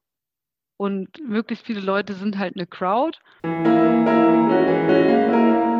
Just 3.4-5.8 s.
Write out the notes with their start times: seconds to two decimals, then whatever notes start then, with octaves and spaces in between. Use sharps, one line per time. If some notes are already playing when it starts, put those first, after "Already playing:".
3.44 E3
3.65 A#3 E4 A#4
3.85 E3
4.06 A#3 E4 A#4
4.26 E3
4.47 G#3 C#4 F#4
4.67 E3
4.88 G#3 C#4 F#4
5.08 A#3
5.29 E4 A#4
5.49 A#3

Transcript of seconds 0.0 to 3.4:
Und möglichst viele Leute sind halt eine Crowd.